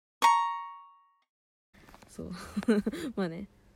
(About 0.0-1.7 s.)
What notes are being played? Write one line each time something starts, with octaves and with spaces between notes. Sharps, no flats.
A#5 C#6